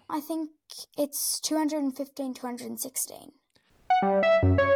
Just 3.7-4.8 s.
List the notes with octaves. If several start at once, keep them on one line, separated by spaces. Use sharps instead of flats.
F#5
G3
E5
F#2
C#5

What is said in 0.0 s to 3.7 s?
I think it's 215, 216.